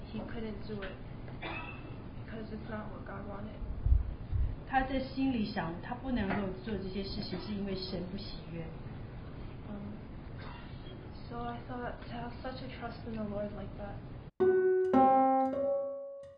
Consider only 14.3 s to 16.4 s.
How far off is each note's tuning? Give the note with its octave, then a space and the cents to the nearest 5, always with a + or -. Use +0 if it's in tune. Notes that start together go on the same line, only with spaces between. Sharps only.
F#4 +10
C4 +20
C#5 +5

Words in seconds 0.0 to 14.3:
He couldn't do it because it's not what God wanted. 他在心里想他不能够做这些事情，是因为神不喜悦。Um, so I thought to have such a trust in the Lord like that.